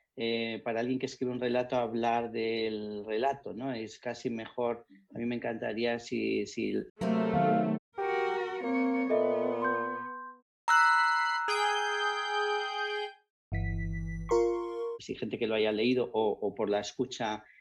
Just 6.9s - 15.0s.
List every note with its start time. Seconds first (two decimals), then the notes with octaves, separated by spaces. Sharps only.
7.01 C3 F#3 A3 A#3 A#4
7.34 D#3 F#3 B3 F5
7.98 F#4 G4 A#4
8.63 A#3 C4 C#5
9.10 A#2 B3 A4 D#5 E5
9.62 C6 G6
10.68 A#5 B5 E6 F#6 C7
11.48 G#4 G5 G6
13.52 G1 E3 B6
14.29 F4 A#4 C6 C#6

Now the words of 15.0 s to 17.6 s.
gente que lo haya leído o, por la escucha